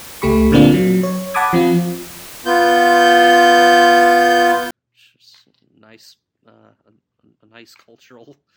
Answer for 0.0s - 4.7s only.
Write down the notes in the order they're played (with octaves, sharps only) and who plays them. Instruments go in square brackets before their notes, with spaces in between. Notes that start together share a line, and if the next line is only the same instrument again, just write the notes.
[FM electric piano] C#2 A3 G4 B5 C#6
A#2 D3 A#3 C4 D4 F4
F#3
C#5
F#5 A5 B5 D6 D#6 G#6
F3 C4 F4
[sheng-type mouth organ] B3 F4 G6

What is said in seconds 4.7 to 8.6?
Which is nice, uh, a, a nice cultural